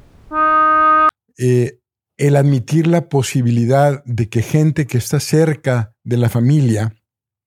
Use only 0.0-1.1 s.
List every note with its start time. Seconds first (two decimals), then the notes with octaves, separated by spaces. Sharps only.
0.33 D#4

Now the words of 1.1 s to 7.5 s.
eh, el admitir la posibilidad de que gente que está cerca de la familia